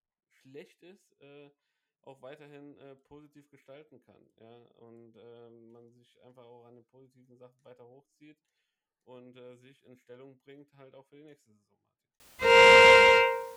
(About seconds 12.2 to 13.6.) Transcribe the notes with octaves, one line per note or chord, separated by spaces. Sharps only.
A#4 C5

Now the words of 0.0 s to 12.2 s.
schlecht ist, äh, auch weiterhin äh, positiv gestalten kann. Ja? Und äh, man sich einfach auch an den positiven Sachen weiter hochzieht und äh, sich in Stellung bringt, halt auch für die nächste Saison, Martin.